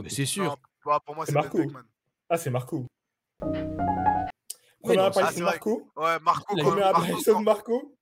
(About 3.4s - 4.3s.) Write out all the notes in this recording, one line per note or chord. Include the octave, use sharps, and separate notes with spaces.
F#2 D#3 F#3 D#5
F#2 D#3 F#3 F5
G#5
F#5
G#5
F#5